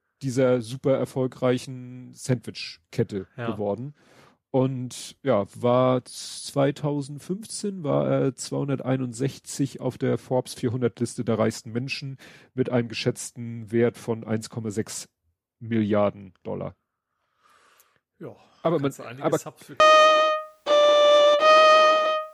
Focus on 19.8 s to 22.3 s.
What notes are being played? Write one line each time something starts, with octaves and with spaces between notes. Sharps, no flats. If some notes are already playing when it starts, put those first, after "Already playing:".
Already playing: D#5
D5
D#5